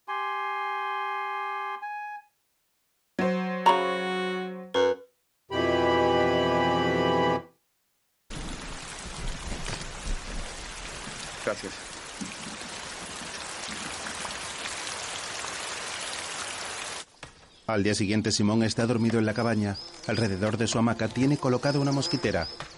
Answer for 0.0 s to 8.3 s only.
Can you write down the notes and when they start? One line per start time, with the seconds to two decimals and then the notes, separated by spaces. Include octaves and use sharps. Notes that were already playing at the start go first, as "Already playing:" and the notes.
0.08 G4 G#5 C6
1.82 G#5
3.19 F#3 C5
3.66 C#3 F#4 A#5 B5 C#6
4.74 F#2 B4
5.51 F2 B2 E3 G4 B5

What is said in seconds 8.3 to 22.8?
Gracias. Al día siguiente Simón está dormido en la cabaña. Alrededor de su hamaca tiene colocado una mosquitera.